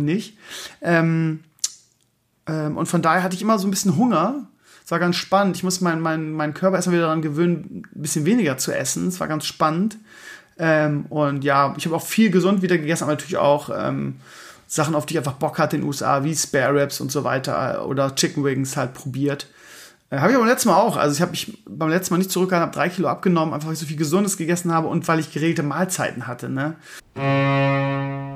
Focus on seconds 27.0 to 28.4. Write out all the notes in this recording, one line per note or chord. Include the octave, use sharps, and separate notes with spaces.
C#3